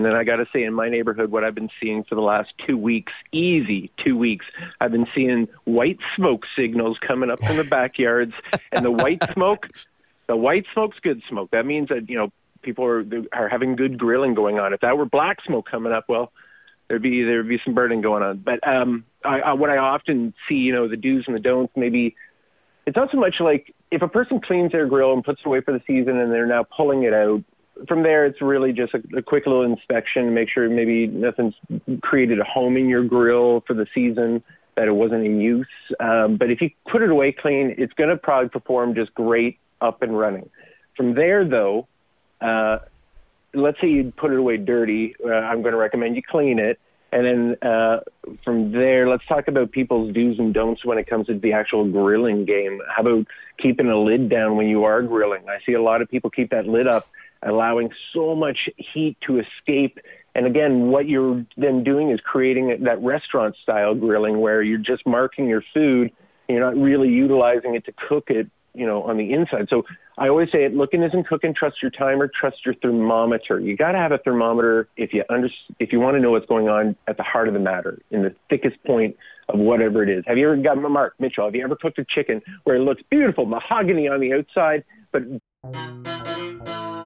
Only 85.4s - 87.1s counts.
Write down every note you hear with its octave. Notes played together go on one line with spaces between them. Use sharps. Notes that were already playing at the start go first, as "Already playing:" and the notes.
C3
B2 D#3
E3
A#2
E3
F3
A#2
A2 E3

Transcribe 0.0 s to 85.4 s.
And I got to say, in my neighborhood, what I've been seeing for the last two weeks, easy two weeks, I've been seeing white smoke signals coming up from the backyards, and the white smoke, the white smoke's good smoke. That means that you know people are are having good grilling going on. If that were black smoke coming up, well, there'd be there'd be some burning going on. But um, I, I, what I often see, you know, the do's and the don'ts, maybe it's not so much like if a person cleans their grill and puts it away for the season and they're now pulling it out, from there it's really just a, a quick little inspection, to make sure maybe nothing's created a home in your grill for the season, that it wasn't in use. Um, but if you put it away clean, it's going to probably perform just great up and running. From there, though, uh, let's say you put it away dirty, uh, I'm going to recommend you clean it and then uh, from there, let's talk about people's do's and don'ts when it comes to the actual grilling game. How about keeping a lid down when you are grilling? I see a lot of people keep that lid up, allowing so much heat to escape. And again, what you're then doing is creating that restaurant style grilling where you're just marking your food. You're not really utilizing it to cook it, you know, on the inside. So I always say it. Looking isn't cooking. Trust your timer. Trust your thermometer. You got to have a thermometer if you under if you want to know what's going on at the heart of the matter, in the thickest point of whatever it is. Have you ever got Mark Mitchell? Have you ever cooked a chicken where it looks beautiful, mahogany on the outside, but